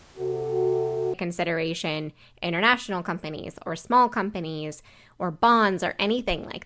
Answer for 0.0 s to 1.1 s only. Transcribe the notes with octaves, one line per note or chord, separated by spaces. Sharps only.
C3 F#4 A4